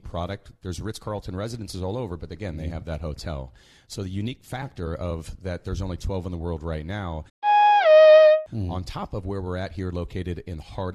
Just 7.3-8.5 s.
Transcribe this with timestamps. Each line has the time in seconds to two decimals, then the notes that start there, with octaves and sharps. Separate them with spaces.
7.45 G#5
7.85 D#5